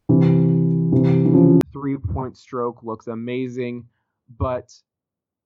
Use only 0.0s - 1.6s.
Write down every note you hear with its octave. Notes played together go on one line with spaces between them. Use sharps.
C3 E3
C3 E3
E3
C#3 F3